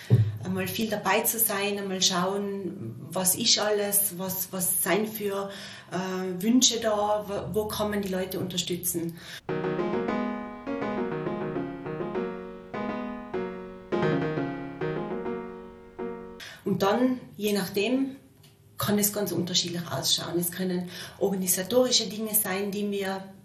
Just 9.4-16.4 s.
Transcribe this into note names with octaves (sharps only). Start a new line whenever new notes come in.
D#3 F#3
D#3 F#3
F3 G#3
F#3 A#3
G#3 B3
A#3 C#4
G#3 B3
F#3 A#3
D#3 F#3
F3 G#3
D#3 F#3
C#3 F3
D#3 F#3
F3 G#3
F#3 A#3
G#3 B3
G#3 B3
F#3 A#3
F3 G#3
D#3 F#3
C#3 F3
D#3
C#3 F3
D#3 F#3
F3 G#3
F#3 A#3
F#3 A#3
F#3 A#3